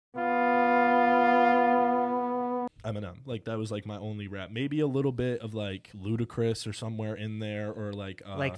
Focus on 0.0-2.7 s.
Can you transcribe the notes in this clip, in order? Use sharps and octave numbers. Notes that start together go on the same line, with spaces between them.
B3 F4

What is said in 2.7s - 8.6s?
Eminem. Like that was like my only rap. Maybe a little bit of like Ludacris or somewhere in there, or like uh, like